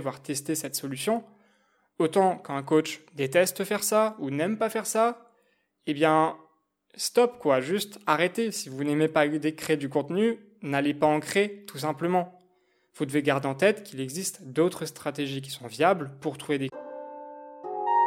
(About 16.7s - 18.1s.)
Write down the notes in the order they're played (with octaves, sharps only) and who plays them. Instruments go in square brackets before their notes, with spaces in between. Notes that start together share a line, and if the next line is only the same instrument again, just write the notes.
[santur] D4 C5
F#4 G#4
[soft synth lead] A#5